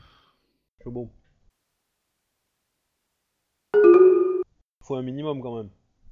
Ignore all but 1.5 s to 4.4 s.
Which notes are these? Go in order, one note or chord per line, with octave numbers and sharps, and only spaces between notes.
G#4
F4
F#4